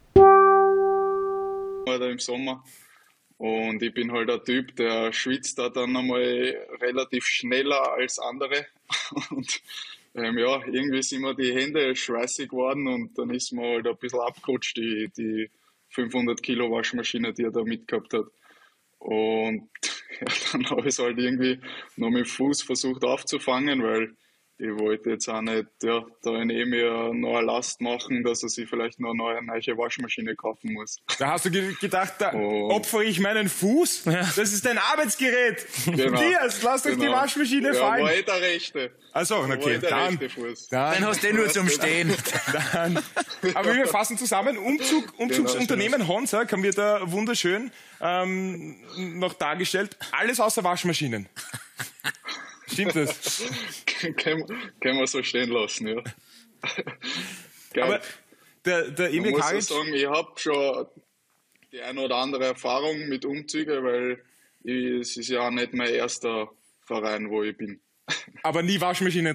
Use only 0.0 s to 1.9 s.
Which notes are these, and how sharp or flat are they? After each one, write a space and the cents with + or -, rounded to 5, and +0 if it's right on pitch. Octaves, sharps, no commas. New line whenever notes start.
G4 -10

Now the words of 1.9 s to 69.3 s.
oder im Sommer. Und ich bin halt ein Typ, der schwitzt da dann einmal relativ schneller als andere. Und ähm, ja, irgendwie sind mir die Hände schweißig geworden und dann ist mir halt ein bisschen abgerutscht, die, die 500 Kilo Waschmaschine, die er da mitgehabt hat. Und ja, dann habe ich es halt irgendwie noch mit dem Fuß versucht aufzufangen, weil ich wollte jetzt auch nicht ja, da in eh mir noch eine Last machen, dass er sich vielleicht noch eine neue Waschmaschine kaufen muss. Da hast du ge gedacht, da oh. opfere ich meinen Fuß? Das ist dein Arbeitsgerät. Genau. Matthias, lass doch genau. die Waschmaschine ja, fallen. War eh der rechte. Also, okay, dann, rechte Fuß. dann, dann hast du den nur zum Stehen. dann, aber wir fassen zusammen, Umzug, Genau, Umzugsunternehmen Honsa haben wir da wunderschön ähm, noch dargestellt. Alles außer Waschmaschinen. Stimmt das? können, können wir so stehen lassen, ja. Aber der, der ich Emil muss Karic, sagen, ich habe schon die eine oder andere Erfahrung mit Umzügen, weil ich, es ist ja nicht mein erster Verein, wo ich bin. aber nie Waschmaschinen